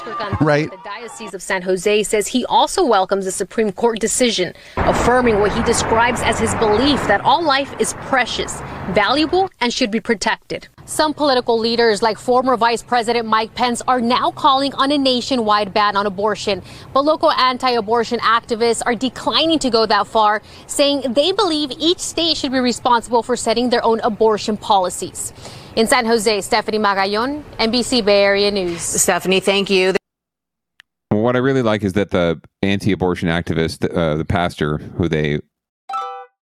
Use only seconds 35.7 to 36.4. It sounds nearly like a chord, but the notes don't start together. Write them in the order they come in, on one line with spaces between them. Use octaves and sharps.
G5 E6 D6 B4